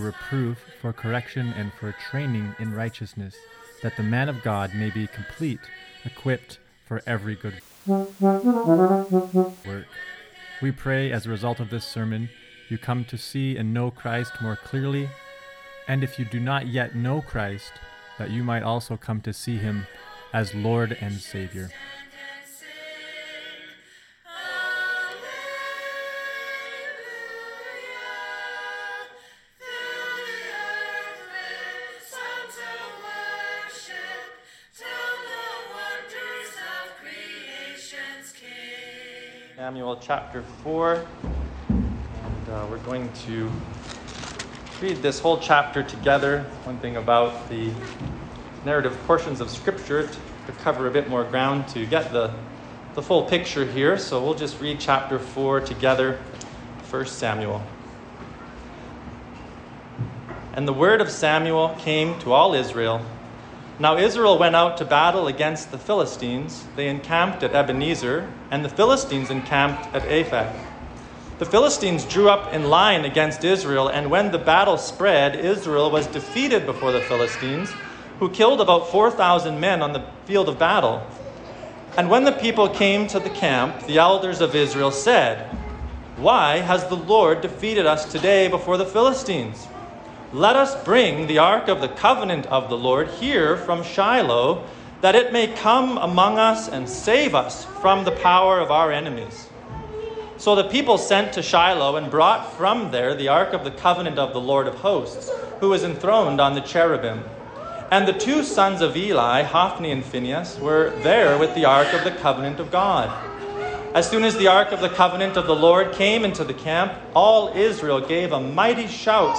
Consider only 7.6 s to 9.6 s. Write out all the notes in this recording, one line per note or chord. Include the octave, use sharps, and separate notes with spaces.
G3
G3
B3
A#3
E3
F#3
G3
F#3
F#3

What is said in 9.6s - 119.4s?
work. We pray as a result of this sermon, you come to see and know Christ more clearly and if you do not yet know Christ, that you might also come to see him as Lord and Savior. Samuel chapter 4, and uh, we're going to read this whole chapter together. One thing about the narrative portions of Scripture to cover a bit more ground to get the, the full picture here. So we'll just read chapter 4 together, 1 Samuel. And the word of Samuel came to all Israel. Now Israel went out to battle against the Philistines. They encamped at Ebenezer, and the Philistines encamped at Aphek. The Philistines drew up in line against Israel, and when the battle spread, Israel was defeated before the Philistines, who killed about 4,000 men on the field of battle. And when the people came to the camp, the elders of Israel said, Why has the Lord defeated us today before the Philistines? Let us bring the ark of the covenant of the Lord here from Shiloh, that it may come among us and save us from the power of our enemies. So the people sent to Shiloh and brought from there the ark of the covenant of the Lord of hosts, who was enthroned on the cherubim. And the two sons of Eli, Hophni and Phinehas, were there with the ark of the covenant of God. As soon as the ark of the covenant of the Lord came into the camp, all Israel gave a mighty shout